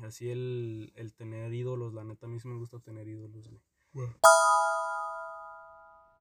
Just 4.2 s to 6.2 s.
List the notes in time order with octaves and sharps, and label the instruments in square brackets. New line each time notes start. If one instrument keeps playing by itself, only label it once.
[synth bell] E5 G#5 B5 D#6 F6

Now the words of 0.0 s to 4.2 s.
Así el, el tener ídolos, la neta a mí sí me gusta tener ídolos, güey.